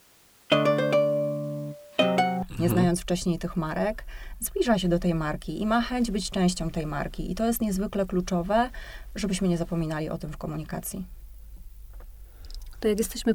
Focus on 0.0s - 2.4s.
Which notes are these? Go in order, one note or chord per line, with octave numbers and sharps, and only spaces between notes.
D3 A3 D4 D#5
D5
C5
D5
C3 F#3 C4 D#5
F#5